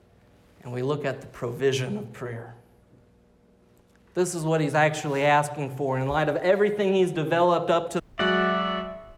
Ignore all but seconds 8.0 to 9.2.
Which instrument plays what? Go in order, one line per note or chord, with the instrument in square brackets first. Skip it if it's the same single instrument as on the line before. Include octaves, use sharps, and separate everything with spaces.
[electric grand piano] F#3 G#3 F#4 [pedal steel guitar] D5 F#5 [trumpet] E5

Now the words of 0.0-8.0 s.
and we look at the provision of prayer. This is what he's actually asking for in light of everything he's developed up to